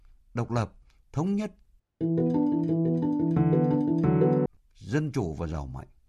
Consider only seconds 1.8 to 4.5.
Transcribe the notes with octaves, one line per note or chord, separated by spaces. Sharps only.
E3
B3
D4
E3
E3
B3
D4
E3
D3 E3
B3
D4
E3
D3 E3 F#3
B3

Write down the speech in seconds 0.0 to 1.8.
độc lập thống nhất